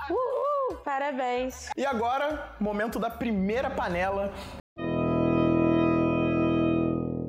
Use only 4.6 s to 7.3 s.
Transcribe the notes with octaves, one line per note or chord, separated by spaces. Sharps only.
E1 E4 D#5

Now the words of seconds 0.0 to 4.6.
Uhul! Parabéns! E agora, momento da primeira panela,